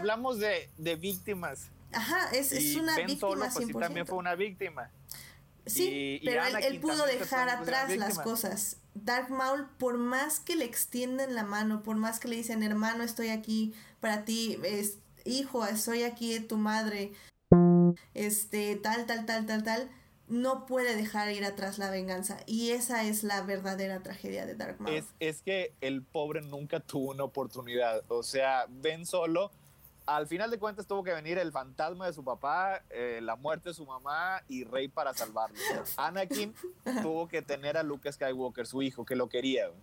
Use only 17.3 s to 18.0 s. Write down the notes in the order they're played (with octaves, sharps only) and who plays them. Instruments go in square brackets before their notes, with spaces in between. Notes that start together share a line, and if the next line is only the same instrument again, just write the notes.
[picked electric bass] F3